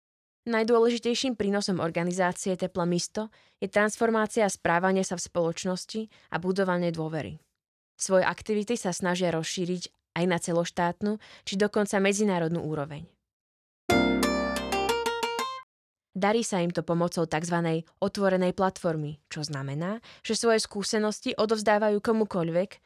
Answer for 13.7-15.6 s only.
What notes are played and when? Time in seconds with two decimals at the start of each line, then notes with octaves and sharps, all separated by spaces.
13.89 C2 C3 A#3 D4 F4 F5
14.23 D5
14.56 C5
14.72 G4
14.89 A#4
15.06 A#4
15.23 A#4
15.39 C5